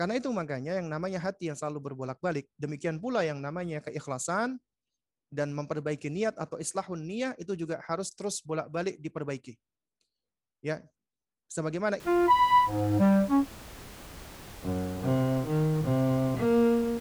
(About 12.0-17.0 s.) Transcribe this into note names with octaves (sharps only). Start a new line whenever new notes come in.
F4
B5
G#2
G3
C#4
F#2
C3
D#3
C3
A#3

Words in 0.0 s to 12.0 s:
karena itu makanya yang namanya hati yang selalu berbolak-balik, demikian pula yang namanya keikhlasan dan memperbaiki niat atau islahun niat itu juga harus terus bolak-balik diperbaiki. Ya. Sebagaimana